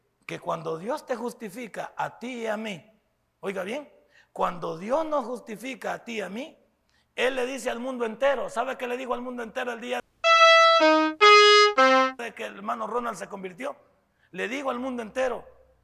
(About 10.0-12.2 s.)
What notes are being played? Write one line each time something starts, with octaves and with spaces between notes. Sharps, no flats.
E5
D#4
G#4
C4